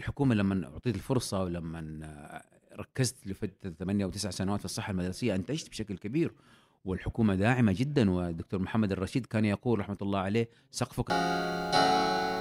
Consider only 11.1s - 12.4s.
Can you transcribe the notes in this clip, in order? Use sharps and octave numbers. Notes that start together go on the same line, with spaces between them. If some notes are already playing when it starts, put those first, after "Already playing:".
Already playing: F3 G#3 C#4 F#4
A2 F#3 C#4 F#4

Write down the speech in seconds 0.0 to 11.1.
الحكومة لما أعطيت الفرصة ولما ركزت لفترة ثمانية أو تسع سنوات في الصحة المدرسية أنتجت بشكل كبير. والحكومة داعمة جدا والدكتور محمد الرشيد كان يقول رحمة الله عليه سقفك